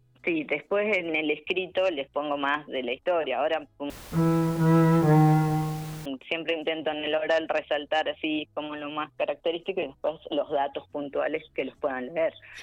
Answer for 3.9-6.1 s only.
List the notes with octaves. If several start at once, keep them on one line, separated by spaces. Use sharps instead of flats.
E3
E3
D#3